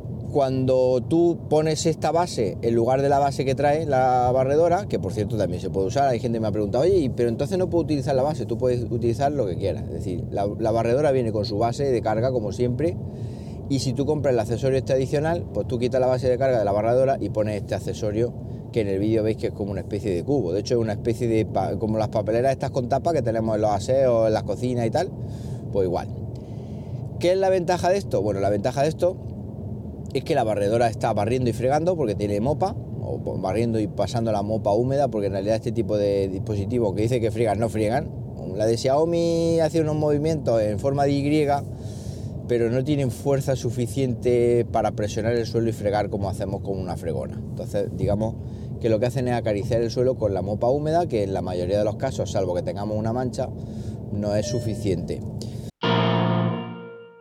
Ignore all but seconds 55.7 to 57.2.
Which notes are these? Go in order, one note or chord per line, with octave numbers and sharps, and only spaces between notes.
A#2 F3 A3 A#4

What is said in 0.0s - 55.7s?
cuando tú pones esta base en lugar de la base que trae la barredora, que por cierto también se puede usar, hay gente que me ha preguntado, oye, pero entonces no puedo utilizar la base, tú puedes utilizar lo que quieras. Es decir, la, barredora viene con su base de carga como siempre, y si tú compras el accesorio este adicional, pues tú quitas la base de carga de la barredora y pones este accesorio que en el vídeo veis que es como una especie de cubo. De hecho, es una especie de, como las papeleras estas con tapa que tenemos en los aseos, en las cocinas y tal, pues igual. ¿Qué es la ventaja de esto? Bueno, la ventaja de esto es que la barredora está barriendo y fregando porque tiene mopa, o barriendo y pasando la mopa húmeda, porque en realidad este tipo de dispositivos que dice que friegan no friegan. La de Xiaomi hace unos movimientos en forma de Y, pero no tienen fuerza suficiente para presionar el suelo y fregar como hacemos con una fregona. Entonces, digamos que lo que hacen es acariciar el suelo con la mopa húmeda, que en la mayoría de los casos, salvo que tengamos una mancha, no es suficiente.